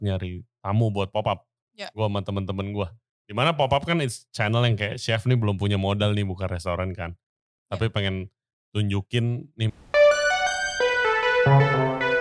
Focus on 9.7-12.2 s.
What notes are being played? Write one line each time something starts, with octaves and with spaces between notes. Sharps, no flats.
D5
F#6
F#5
G6
B4
A4
B4
C#3
A4
C3
B4